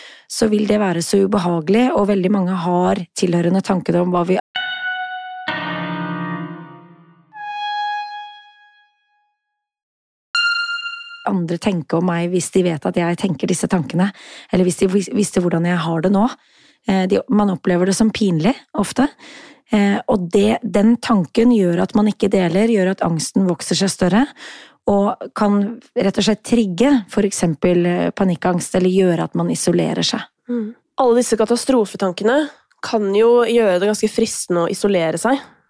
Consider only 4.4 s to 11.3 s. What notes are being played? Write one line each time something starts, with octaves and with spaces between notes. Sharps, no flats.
F#5
C#3 E3 F3 D4 D#4
G#5
F6